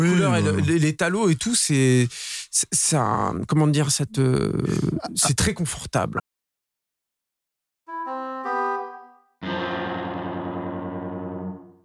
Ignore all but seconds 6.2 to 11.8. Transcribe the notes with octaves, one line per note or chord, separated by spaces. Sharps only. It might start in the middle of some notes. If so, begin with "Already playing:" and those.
E4
C4
B3 G4
F#2 F3